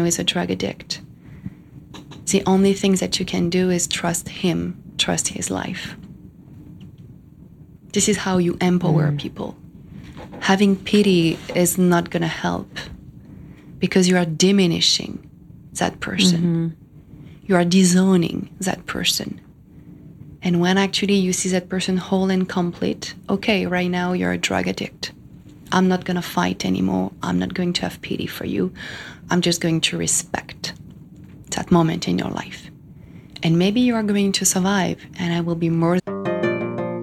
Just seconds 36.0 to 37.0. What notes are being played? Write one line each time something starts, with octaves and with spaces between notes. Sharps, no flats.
G2
F3 D#5
A#2 D5
A#2
F3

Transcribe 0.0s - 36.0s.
is a drug addict, the only thing that you can do is trust him, trust his life. This is how you empower people. Having pity is not going to help because you are diminishing that person. You are disowning that person. And when actually you see that person whole and complete, okay, right now you're a drug addict. I'm not going to fight anymore. I'm not going to have pity for you. I'm just going to respect that moment in your life. And maybe you are going to survive, and I will be more